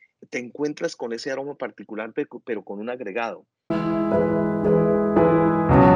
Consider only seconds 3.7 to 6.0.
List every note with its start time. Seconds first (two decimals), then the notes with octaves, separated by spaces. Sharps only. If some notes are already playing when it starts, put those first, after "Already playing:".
Already playing: E3 G#3 E4 G#4 B4
4.12 E3 G#3 E4 G#4 B4
4.63 E3 G#3 E4 G#4 B4
5.16 E3 G#3 E4 G#4 B4
5.69 C#2 B2 F#3 C#4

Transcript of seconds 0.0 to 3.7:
te encuentras con ese aroma particular, pero con un agregado.